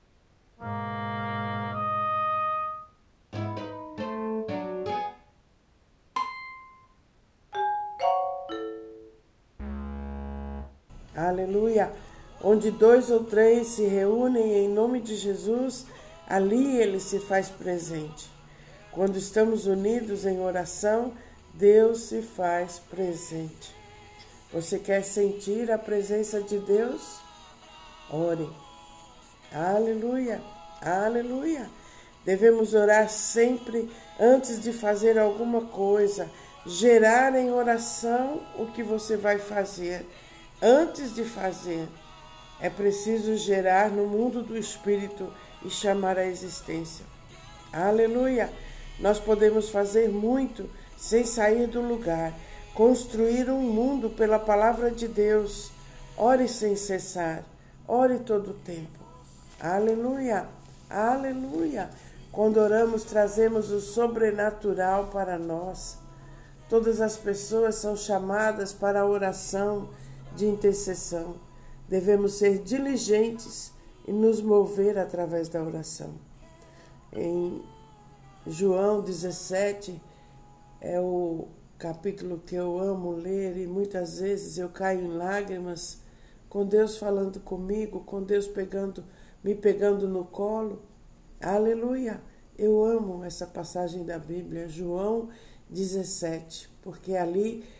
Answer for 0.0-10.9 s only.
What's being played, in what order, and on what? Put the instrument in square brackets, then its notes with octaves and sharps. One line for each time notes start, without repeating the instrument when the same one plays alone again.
[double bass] G#2 B2 [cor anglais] A#3
[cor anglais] D#5
[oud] G#2 B3 E4
D#4 B4
A3 C5
F#3 D4 F#4
B3 G#4
[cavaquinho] C6
[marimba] G4 G#5
C5 C#5 F5 F#5 A#5 C#6
E4 A4
[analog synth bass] C#2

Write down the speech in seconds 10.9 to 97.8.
Aleluia! Onde dois ou três se reúnem em nome de Jesus, ali ele se faz presente. Quando estamos unidos em oração, Deus se faz presente. Você quer sentir a presença de Deus? Ore. Aleluia! Aleluia! Devemos orar sempre antes de fazer alguma coisa gerar em oração o que você vai fazer. Antes de fazer, é preciso gerar no mundo do espírito e chamar a existência. Aleluia! Nós podemos fazer muito sem sair do lugar, construir um mundo pela palavra de Deus. Ore sem cessar, ore todo o tempo. Aleluia! Aleluia! Quando oramos, trazemos o sobrenatural para nós. Todas as pessoas são chamadas para a oração de intercessão. Devemos ser diligentes e nos mover através da oração. Em João 17 é o capítulo que eu amo ler e muitas vezes eu caio em lágrimas com Deus falando comigo, com Deus pegando, me pegando no colo. Aleluia! Eu amo essa passagem da Bíblia, João 17, porque ali